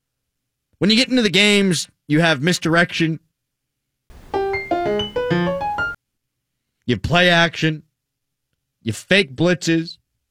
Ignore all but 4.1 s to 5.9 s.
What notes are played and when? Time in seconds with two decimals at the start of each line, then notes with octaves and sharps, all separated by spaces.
4.34 G4
4.53 C7
4.71 F4
4.85 G#3
4.99 F#7
5.16 B4
5.30 F3
5.46 C#5
5.61 G#5
5.78 F6